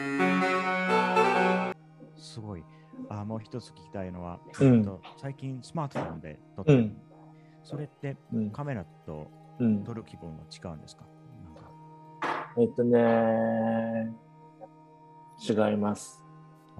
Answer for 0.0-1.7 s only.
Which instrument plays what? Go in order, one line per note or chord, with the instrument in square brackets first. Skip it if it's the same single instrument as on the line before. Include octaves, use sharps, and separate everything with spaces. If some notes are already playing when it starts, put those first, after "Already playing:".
Already playing: [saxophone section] C#3
F#3
F#3
F#3
B2 A4
B2 A4
G4
F#3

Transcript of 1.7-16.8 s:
すごい。あもう一つ聞きたいのは、うん。と最近スマートフォンで撮ってる、うん。それってうん。カメラとうん。撮る気分は違うんですか？なんか。えっとね、違います。